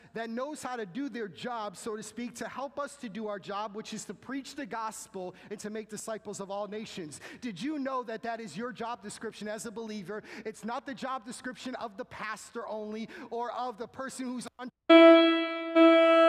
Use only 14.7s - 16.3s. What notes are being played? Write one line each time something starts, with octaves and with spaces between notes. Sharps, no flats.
E4
E4